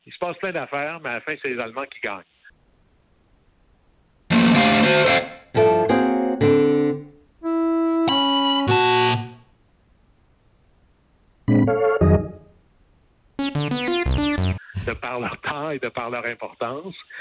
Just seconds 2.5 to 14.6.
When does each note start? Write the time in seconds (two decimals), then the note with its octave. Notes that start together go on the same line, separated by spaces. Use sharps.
4.31 F3 A3 A#3
4.54 D3 A3 G4 C5 F5
4.84 F#4 C5
5.05 A4 C5 E5 F5
5.54 G2 F3 E4 A4 D5 E5
5.89 A#3 C4 F#4 G#4 C5 C#5
6.41 D3 C4
7.44 E4
8.09 C#4 B5
8.68 A#2 F#4 A5
11.48 A#2 G#3 C4 D4 B5
11.67 A4 C#5 F5
12.01 F2 D#3 F#3 G#4 D#5
13.39 C#4
13.55 D3
13.71 B3
13.88 F4
14.06 C2
14.18 D4
14.38 F#2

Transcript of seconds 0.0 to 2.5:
Il se passe plein d'affaires, mais à la fin, c'est les Allemands qui gagnent,